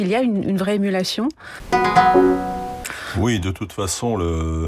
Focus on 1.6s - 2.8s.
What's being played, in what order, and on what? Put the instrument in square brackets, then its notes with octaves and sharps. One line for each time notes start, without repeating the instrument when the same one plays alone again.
[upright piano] F#3 [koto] B3
[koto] G#3
F#3 B3
[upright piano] C#4 F#4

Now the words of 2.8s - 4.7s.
Oui, de toute façon,